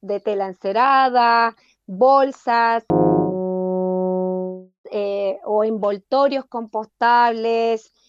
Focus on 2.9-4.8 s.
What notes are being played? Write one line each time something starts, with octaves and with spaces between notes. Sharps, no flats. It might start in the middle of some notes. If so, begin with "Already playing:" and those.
Already playing: G#1 G#2 F3
F#3